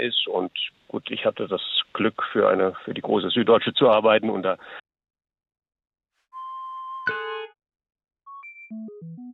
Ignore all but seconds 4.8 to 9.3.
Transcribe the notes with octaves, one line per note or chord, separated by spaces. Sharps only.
C6
G#4 A4 F#6
C#6
D7
D7
A3
G#4
E3
B3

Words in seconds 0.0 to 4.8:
ist. Und gut, ich hatte das Glück, für eine für die große Süddeutsche zu arbeiten und da